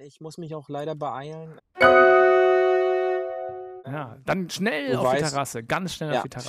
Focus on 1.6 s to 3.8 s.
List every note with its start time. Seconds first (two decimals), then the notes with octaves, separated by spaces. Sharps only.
1.81 F#4 C5 E5 F#5 D#6 F#6 C#7